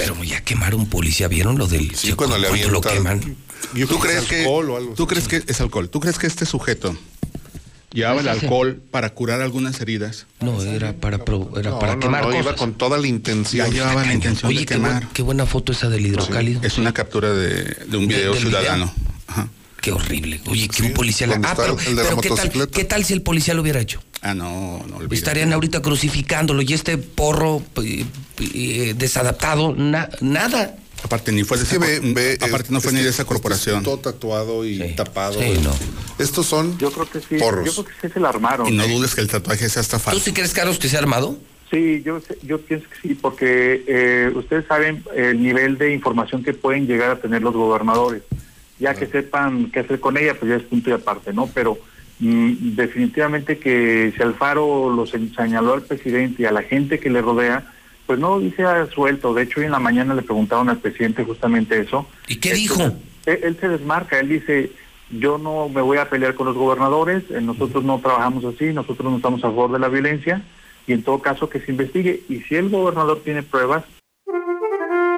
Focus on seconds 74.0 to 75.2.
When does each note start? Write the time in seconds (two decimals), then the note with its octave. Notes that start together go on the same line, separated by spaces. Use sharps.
74.27 G4
74.32 F4
74.46 F4
74.61 A4
74.70 G4
74.79 E4
74.88 F4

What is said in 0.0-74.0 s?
pero ya quemaron policía, ¿vieron lo del... Sí, cuando le lo queman? Yo ¿Tú creo crees es que, alcohol o algo tú así. crees que es alcohol? ¿Tú crees que este sujeto llevaba el alcohol para curar algunas heridas? No, era para, pro- era No, para no, quemar no, iba con toda la intención. Ya llevaba la intención Oye, de qué, quemar. qué buena foto esa del hidrocálido. Es una captura de, de un De- video ciudadano. Ajá. Qué horrible. Oye, que Sí, un policía... la- Ah, está pero, el de la pero ¿qué, tal, motocicleta. ¿qué tal si el policía lo hubiera hecho? Ah, no, no olvides. Estarían ahorita crucificándolo y este porro eh, eh, desadaptado, na- nada. Aparte, ni fue de esa, ve- ve, aparte no fue ni de esa este corporación. es Todo tatuado y Sí. tapado. Sí, no. Estos son Yo creo que sí. porros. Yo creo que sí se la armaron. Y no ¿eh? dudes que el tatuaje sea hasta ¿Tú falso. sí crees, Carlos, que se ha armado? Sí, yo, sé- yo pienso que sí, porque eh, ustedes saben el nivel de información que pueden llegar a tener los gobernadores. Ya que sepan qué hacer con ella, pues ya es punto y aparte, ¿no? Pero definitivamente que si Alfaro lo se- señaló al presidente y a la gente que le rodea, pues no dice suelto. De hecho, hoy en la mañana le preguntaron al presidente justamente eso. ¿Y qué dijo? Él, él se desmarca, él dice, yo no me voy a pelear con los gobernadores, eh, nosotros no trabajamos así, nosotros no estamos a favor de la violencia y en todo caso que se investigue. Y si el gobernador tiene pruebas,